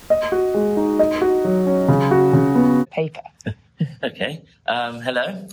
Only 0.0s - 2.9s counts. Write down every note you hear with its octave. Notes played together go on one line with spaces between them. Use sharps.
D#5
F#4
G#3
D#4
D#5
F#4
F#3
C#4
C#3
F#4
C#3
B3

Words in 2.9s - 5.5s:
paper. okay. Um, hello.